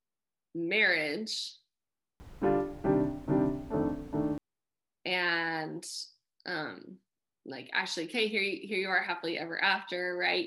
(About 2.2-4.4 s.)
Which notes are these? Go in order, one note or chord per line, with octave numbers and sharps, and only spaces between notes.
D3 G3 D4 F4
C3 D#3 G3 D4 G4
C3 D#3 G3 D4 G4
F2 D#3 A3 D4
D#3 A3 D4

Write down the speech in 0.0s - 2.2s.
marriage.